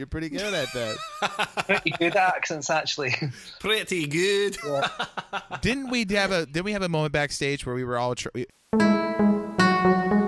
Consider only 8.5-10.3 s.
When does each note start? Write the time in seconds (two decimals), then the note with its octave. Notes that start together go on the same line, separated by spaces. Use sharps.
8.73 A3
8.80 G#3 E4
9.19 G#3
9.59 F#3 F#4
9.85 F#3
10.11 G#3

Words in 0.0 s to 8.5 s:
you're pretty good at that. pretty good accents actually. Pretty good. didn't we have a didn't we have a moment backstage where we were all tr-